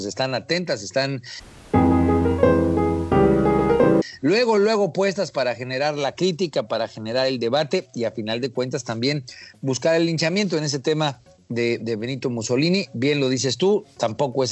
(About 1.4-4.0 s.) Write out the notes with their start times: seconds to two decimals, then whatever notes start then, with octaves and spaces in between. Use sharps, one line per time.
1.73 F2 E3 G#3 G#4
1.91 G#4
2.08 G#4
2.25 A#4
2.38 C#5
2.43 F2 E3 G#3 C5
2.77 G#4
3.11 C#2 C#3 E3 G3 G4
3.45 G#4
3.59 G#4
3.69 A#4
3.80 C#3 E3 G3 C5